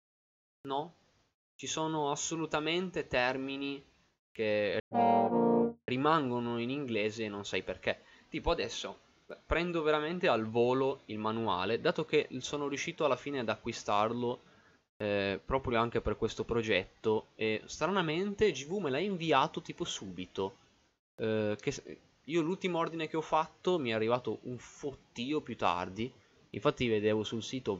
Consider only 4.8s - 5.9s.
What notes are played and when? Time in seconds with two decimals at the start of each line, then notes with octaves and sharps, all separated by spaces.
4.93 A2 G3 A#3
5.29 F2 D3 F3 A#3